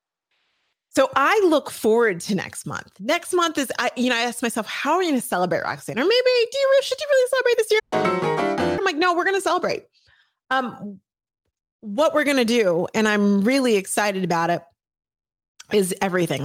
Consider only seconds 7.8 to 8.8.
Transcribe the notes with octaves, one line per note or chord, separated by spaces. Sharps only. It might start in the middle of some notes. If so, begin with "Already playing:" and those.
G#1 G#3 A3 D#4 F#4
F3 F#3 C5 E6 A#6 C#7
D#3 G#4 A#4
G3 D4 E4 G4 F5 C#6
F2 E3 D4 F4